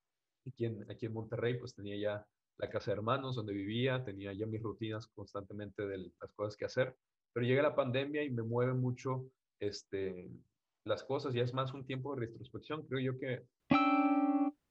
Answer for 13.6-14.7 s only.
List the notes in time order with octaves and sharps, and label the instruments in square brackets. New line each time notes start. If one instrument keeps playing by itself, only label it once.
[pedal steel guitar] C#4 D4 G5 E6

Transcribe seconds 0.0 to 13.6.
aquí en, aquí en Monterrey, pues tenía ya la casa de hermanos donde vivía, tenía ya mis rutinas constantemente de las cosas que hacer, pero llega la pandemia y me mueve mucho este, las cosas, ya es más un tiempo de retrospección, creo yo que